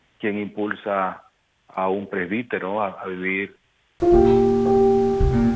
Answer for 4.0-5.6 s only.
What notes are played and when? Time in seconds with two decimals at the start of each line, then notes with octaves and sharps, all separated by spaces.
4.02 F4
4.12 A#2 G4
4.65 G4
5.20 C3
5.32 A#2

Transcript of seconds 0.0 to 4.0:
¿Quién impulsa a un presbítero a, a vivir